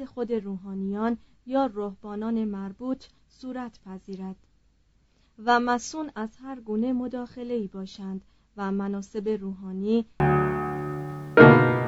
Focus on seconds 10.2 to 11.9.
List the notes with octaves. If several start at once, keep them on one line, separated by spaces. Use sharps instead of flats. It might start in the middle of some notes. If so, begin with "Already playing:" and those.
Already playing: D2 F#3
B2 A#3 D#4 A#4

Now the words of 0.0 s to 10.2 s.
خود روحانیان یا رهبانان مربوط صورت پذیرد و مسون از هر گونه مداخله ای باشند و مناسب روحانی